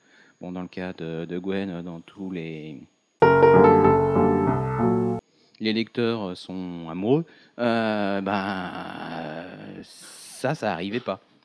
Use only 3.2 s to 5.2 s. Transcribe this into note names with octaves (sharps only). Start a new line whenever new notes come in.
F#1 A#4
A#4
F#2 D3 G3 A#3
A4
F#1 A4
F#2 D3 G3 A#3
C2
A#2 F#3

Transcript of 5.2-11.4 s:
les lecteurs sont amoureux, euh, ça, ça arrivait pas.